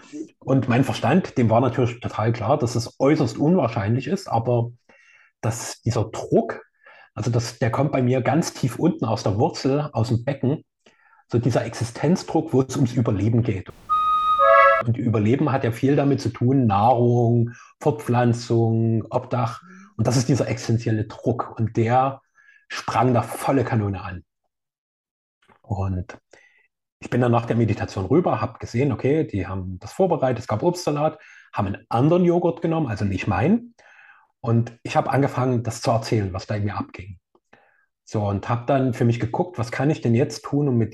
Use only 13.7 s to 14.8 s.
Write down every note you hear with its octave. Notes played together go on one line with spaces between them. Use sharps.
D#6
C#5 E5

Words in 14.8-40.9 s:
Und Überleben hat ja viel damit zu tun, Nahrung, Fortpflanzung, Obdach. Und das ist dieser existenzielle Druck. Und der sprang da volle Kanone an. Und ich bin dann nach der Meditation rüber, habe gesehen, okay, die haben das vorbereitet, es gab Obstsalat, haben einen anderen Joghurt genommen, also nicht meinen. Und ich habe angefangen, das zu erzählen, was da in mir abging. So, und habe dann für mich geguckt, was kann ich denn jetzt tun, um mit